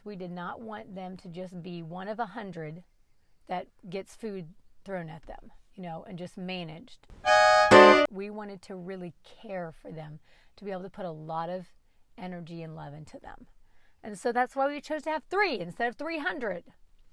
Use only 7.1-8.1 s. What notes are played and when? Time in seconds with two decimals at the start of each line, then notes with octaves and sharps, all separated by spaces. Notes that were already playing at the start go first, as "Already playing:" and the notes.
7.26 D#5 F#5 G#5
7.71 G#3 D4 F#4 A4 C5 D5 D#5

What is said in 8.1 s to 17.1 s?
We wanted to really care for them, to be able to put a lot of energy and love into them. And so that's why we chose to have three instead of 300.